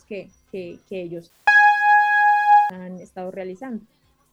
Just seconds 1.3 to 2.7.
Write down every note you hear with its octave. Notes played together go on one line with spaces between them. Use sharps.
G#5